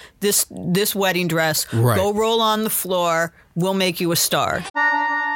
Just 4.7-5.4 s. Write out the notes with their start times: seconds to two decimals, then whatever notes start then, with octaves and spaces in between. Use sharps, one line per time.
4.76 D4 A#5
4.93 D4
5.10 D4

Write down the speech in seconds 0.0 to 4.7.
this this wedding dress, Right. go roll on the floor, we'll make you a star.